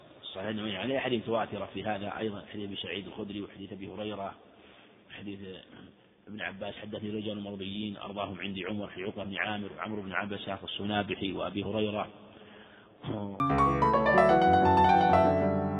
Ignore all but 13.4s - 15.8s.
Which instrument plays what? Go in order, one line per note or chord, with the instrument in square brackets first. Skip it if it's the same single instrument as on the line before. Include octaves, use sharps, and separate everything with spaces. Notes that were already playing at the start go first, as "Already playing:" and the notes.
Already playing: [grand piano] C#3 D6
C#2
C#6
E3
A3 B5
C#5
A3
D5
F#3 E5
E3 F#5
F#5
F#2
F#5
F#2 A5
F#2 A5
F#5
G5
E3
F#5
F#2 E5
D3
G3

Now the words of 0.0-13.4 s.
الصحيح منهي عليه حديث تواترة في هذا أيضا حديث أبي سعيد الخدري وحديث أبي هريرة حديث ابن عباس حدثني رجال مرضيين أرضاهم عندي عمر في عقبة بن عامر وعمرو بن عبسة الصنابحي وأبي هريرة.